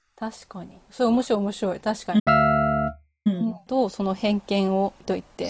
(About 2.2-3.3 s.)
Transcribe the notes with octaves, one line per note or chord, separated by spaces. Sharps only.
D2 E5 F5 E6 F6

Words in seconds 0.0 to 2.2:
確かに。それ面白い面白い。確かに。